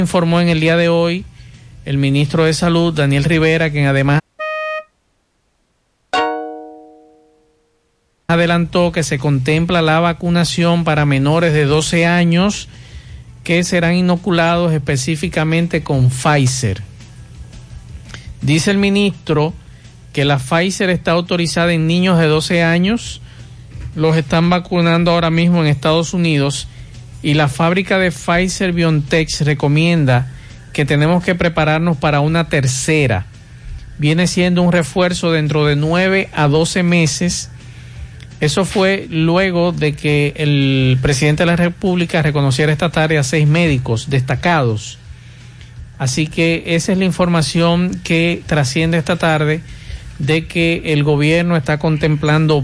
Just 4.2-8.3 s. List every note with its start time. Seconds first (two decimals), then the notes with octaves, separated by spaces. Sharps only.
4.40 D#5
6.13 D#4 A#4 C#5 F#5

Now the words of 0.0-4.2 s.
informó en el día de hoy el ministro de Salud, Daniel Rivera, quien además